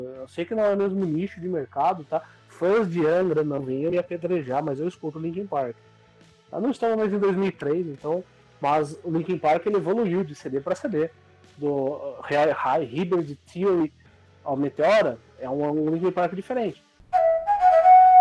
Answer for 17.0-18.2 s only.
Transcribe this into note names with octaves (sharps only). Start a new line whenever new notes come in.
F#5
E5
G#5
F#5
E5
F#5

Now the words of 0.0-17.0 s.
Eu sei que não é o mesmo nicho de mercado, tá? Fãs de Angra não venham me apedrejar, mas eu escuto Linkin Park. Eu não estava mais em 2003, então. Mas o Linkin Park ele evoluiu de CD para CD. Do High Hybrid Theory ao Meteora é um, um Linkin Park diferente.